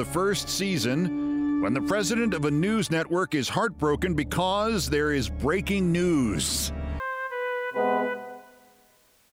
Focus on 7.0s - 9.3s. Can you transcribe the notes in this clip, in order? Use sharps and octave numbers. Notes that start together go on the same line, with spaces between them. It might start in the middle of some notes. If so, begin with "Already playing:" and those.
Already playing: C5
B4
C3 G#3 B3 B4